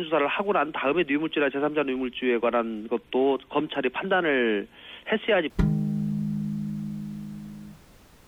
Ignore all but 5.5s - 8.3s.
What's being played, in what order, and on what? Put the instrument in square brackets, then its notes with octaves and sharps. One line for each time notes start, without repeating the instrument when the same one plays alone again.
[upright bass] D#3 G#3